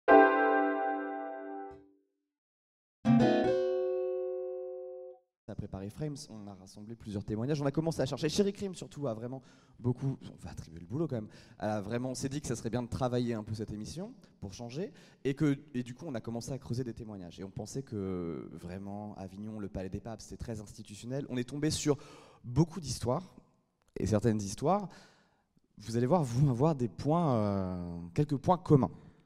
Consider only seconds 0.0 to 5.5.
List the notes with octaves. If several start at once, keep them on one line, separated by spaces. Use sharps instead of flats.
D4 E4 G4 A4 B4 C5
C#3 A#3 C4
A3 B3 C#4 D#4 F4
F#4 C5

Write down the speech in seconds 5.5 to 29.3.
à préparer Frames, on a rassemblé plusieurs témoignages. On a commencé à chercher. Chéri Crime surtout a vraiment beaucoup, on va attribuer le boulot quand même. A vraiment, on s'est dit que ça serait bien de travailler un peu cette émission pour changer, et que et du coup on a commencé à creuser des témoignages. Et on pensait que vraiment Avignon, le Palais des Papes, c'était très institutionnel. On est tombé sur beaucoup d'histoires et certaines histoires vous allez voir, vous avoir des points, euh, quelques points communs.